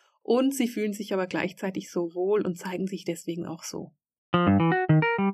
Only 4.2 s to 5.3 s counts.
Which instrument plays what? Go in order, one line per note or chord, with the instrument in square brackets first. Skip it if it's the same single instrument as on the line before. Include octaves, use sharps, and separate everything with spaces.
[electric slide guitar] F3
G2
E3
F#4
D#3
A#4
G3